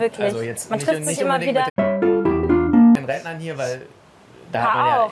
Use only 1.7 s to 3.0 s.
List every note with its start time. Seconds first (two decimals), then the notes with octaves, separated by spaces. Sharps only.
1.78 G3 C#5 E5
2.02 F4 A4
2.25 E2 E4 G4
2.43 G4
2.49 D4 F4
2.73 A#3 D4